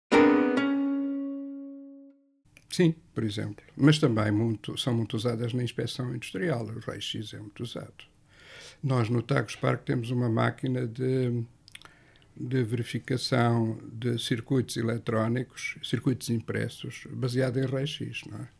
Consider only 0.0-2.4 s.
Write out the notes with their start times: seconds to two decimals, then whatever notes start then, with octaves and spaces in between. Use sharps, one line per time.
0.12 B3 C4 D4 G#4 A#4
0.57 C#4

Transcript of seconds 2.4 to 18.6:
Sim, por exemplo. Mas também muito, são muito usadas na inspeção industrial. O raio-x é muito usado. Nós no Tagus Park temos uma máquina de, de verificação de circuitos eletrónicos, circuitos impressos, baseada em raio-x, não é?